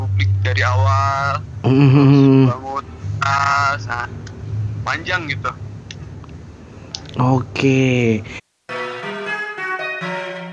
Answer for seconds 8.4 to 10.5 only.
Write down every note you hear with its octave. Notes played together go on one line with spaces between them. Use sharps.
A#2
G3
G#4
F#4
D#5
F3